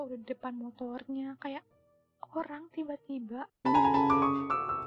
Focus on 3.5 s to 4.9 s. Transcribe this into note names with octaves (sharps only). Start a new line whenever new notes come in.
C3 A5 B5
D3 G#5 A#5
C#3
G#5 A#5
C#3 A5 B5
D6
C#6 D#6
D6 E6
E6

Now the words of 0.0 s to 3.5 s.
udah di depan motornya. Kayak orang tiba-tiba